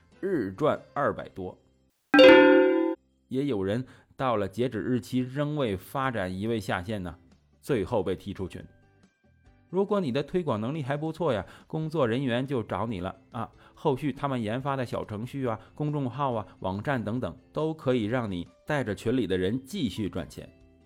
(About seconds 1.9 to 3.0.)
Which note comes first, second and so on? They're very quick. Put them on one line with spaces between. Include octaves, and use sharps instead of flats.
D4 C5 F#4 E4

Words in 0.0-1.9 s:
日赚二百多；